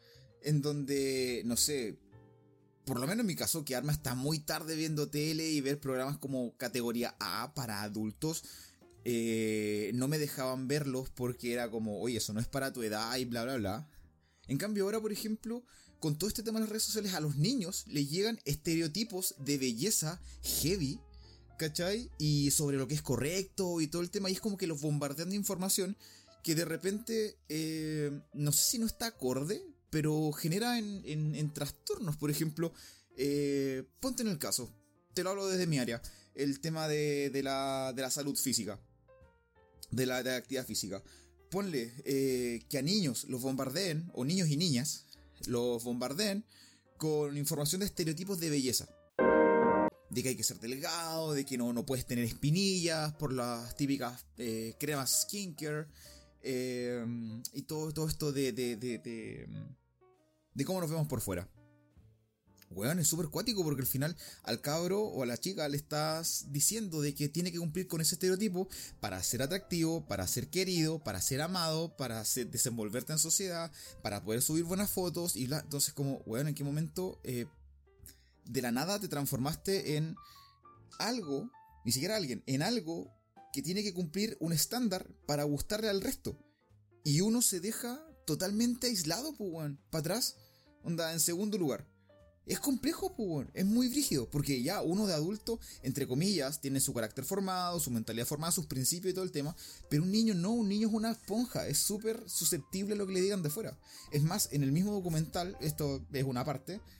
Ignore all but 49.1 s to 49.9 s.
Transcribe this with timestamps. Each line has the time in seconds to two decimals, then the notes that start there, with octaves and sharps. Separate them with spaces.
49.19 G3 A#3 D#4 G4 C5
49.62 G3 A#3 D#4 G4 C5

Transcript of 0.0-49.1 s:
En donde, no sé, por lo menos en mi caso, quedarme hasta muy tarde viendo tele y ver programas como categoría A para adultos, eh, no me dejaban verlos porque era como, oye, eso no es para tu edad y bla, bla, bla. En cambio ahora, por ejemplo, con todo este tema de las redes sociales, a los niños les llegan estereotipos de belleza heavy, ¿cachai? Y sobre lo que es correcto y todo el tema, y es como que los bombardean de información que de repente, eh, no sé si no está acorde, pero genera en, trastornos. Por ejemplo, eh, ponte en el caso, te lo hablo desde mi área, el tema de, la, salud física, de la, actividad física. Ponle eh, que a niños los bombardeen, o niños y niñas, los bombardeen con información de estereotipos de belleza.